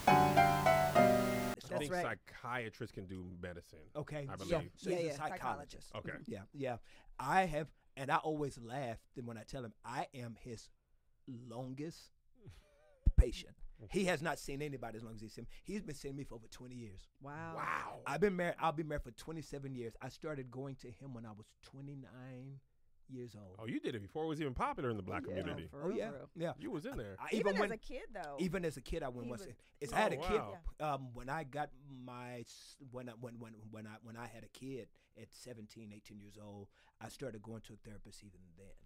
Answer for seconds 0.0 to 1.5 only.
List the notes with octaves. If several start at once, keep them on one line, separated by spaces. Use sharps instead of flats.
F#2 D3 G3 F#5 G#5
F5 G5
E5 F#5
B2 G3 D#5 F5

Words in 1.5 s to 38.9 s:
It's I think right. psychiatrists can do medicine. Okay. I so, believe. so Yeah, he's yeah. a psychologist. Okay. Yeah, yeah. I have, and I always laugh then when I tell him I am his longest patient. He has not seen anybody as long as he's seen me. He's been seeing me for over 20 years. Wow. Wow. I've been married. I'll be married for 27 years. I started going to him when I was 29 years old. Oh, you did it before it was even popular in the black Yeah, community. for Oh real, yeah, for real. yeah. You was in there. I, Even, when as a kid, though. even as a kid, I went He once. was- It's Oh, I had a kid wow. um, when I got my when I when when when I when I had a kid at 17, 18 years old. I started going to a therapist even then.